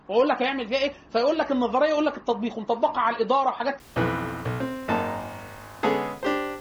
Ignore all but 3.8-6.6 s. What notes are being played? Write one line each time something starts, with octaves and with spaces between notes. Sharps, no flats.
B1 F2 E3 B4
B1
C4
G#1 F#2 A#3 D#4 A5
D3 G#3 B3 C#4 G#4 A4
D4 G4 C5